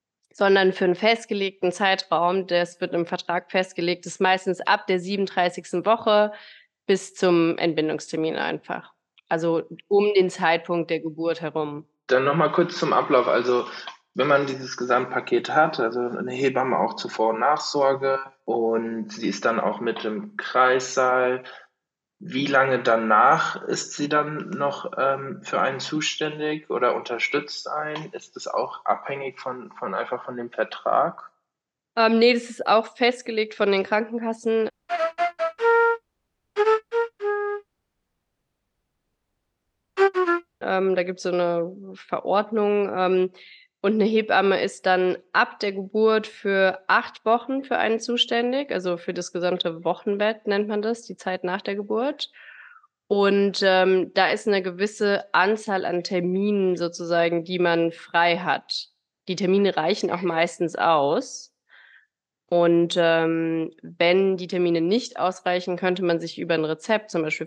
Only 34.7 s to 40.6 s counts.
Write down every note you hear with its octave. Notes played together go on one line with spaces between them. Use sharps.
F5
E5
F5
E5
A#4
G#4
A4
A#4
G#4
G4
F#4
F4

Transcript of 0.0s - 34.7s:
sondern für einen festgelegten Zeitraum. Das wird im Vertrag festgelegt, das ist meistens ab der 37. Woche bis zum Entbindungstermin einfach. Also um den Zeitpunkt der Geburt herum. Dann nochmal kurz zum Ablauf. Also wenn man dieses Gesamtpaket hat, also eine Hebamme auch zur Vor- und Nachsorge und sie ist dann auch mit im Kreissaal. Wie lange danach ist sie dann noch ähm, für einen zuständig oder unterstützt einen? Ist das auch abhängig von, von einfach von dem Vertrag? Ähm, nee, das ist auch festgelegt von den Krankenkassen.